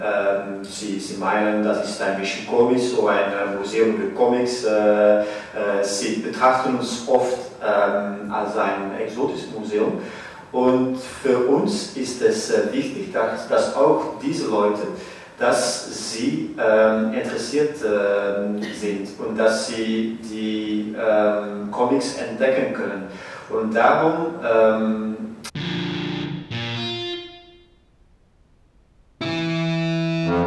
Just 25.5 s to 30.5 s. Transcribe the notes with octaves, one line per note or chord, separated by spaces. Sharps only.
D3 F3
A#2
F4
E3 E4
F2